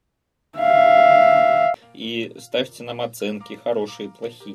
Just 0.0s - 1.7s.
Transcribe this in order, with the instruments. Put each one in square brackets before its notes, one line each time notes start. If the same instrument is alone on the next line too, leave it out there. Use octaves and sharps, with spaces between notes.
[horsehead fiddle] E5 F5